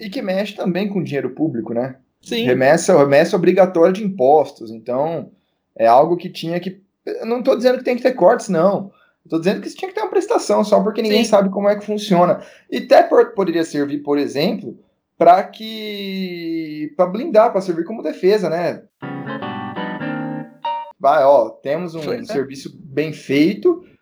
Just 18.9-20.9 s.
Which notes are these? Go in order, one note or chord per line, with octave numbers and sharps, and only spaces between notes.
C#3 F3 G3 B3
C#3 A3 C#4 C5
G#2 B2 G3 D4 F#4 G4
F3 G3 B3 D4 D#4 B4
D#3 A#3 C4 D4
D5 A#5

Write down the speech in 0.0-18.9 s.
E que mexe também com dinheiro público, né? Sim. Remessa, remessa obrigatória de impostos. Então, é algo que tinha que. Eu não estou dizendo que tem que ter cortes, não. Estou dizendo que tinha que ter uma prestação, só porque ninguém Sim. sabe como é que funciona. E até poderia servir, por exemplo, para que para blindar, para servir como defesa, né?